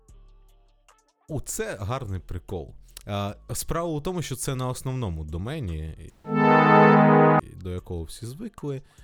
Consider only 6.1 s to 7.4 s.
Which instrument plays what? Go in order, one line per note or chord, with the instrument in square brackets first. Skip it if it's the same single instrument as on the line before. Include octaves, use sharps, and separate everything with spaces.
[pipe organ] D#3 G#3 B3 A4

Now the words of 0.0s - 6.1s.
Оце гарний прикол. А, справа у тому, що це на основному домені,